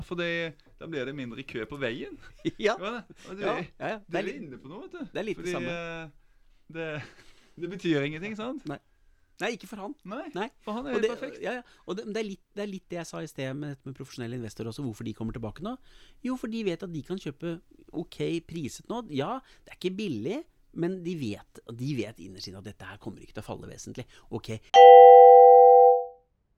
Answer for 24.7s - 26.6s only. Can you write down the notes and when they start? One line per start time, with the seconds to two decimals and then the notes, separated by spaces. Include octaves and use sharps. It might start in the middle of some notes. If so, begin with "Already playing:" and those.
24.74 B4 F5 G5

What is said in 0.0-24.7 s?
For det, da blir det mindre kø på veien. ja, Ja, det, ja, ja, det er litt- inne på noe, vet du. det er litt det samme. eh, Det, det betyr ingenting, sant? Nei, ikke for han. Nei, Nei. for han er det, perfekt. ja, ja. Og det, det, er litt, det er litt det jeg sa i sted med med profesjonelle investorer også, hvorfor de kommer tilbake nå. Jo, for de vet at de kan kjøpe ok priset nå. Ja, det er ikke billig. Men de vet, de vet innerst inne at dette her kommer ikke til å falle vesentlig. Ok,